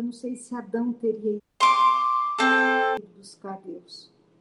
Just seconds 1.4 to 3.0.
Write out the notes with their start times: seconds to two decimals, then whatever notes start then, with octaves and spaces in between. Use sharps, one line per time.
1.60 C6 D6
2.39 C4 A4